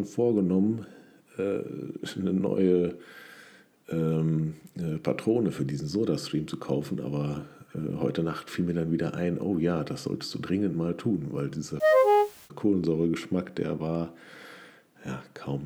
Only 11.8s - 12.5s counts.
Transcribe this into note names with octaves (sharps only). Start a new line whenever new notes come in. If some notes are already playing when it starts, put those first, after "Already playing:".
D#5
C5
G#4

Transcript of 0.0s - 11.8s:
vorgenommen, äh, eine neue ähm, äh, Patrone für diesen Soda-Stream zu kaufen, aber äh, heute Nacht fiel mir dann wieder ein, oh ja, das solltest du dringend mal tun, weil dieser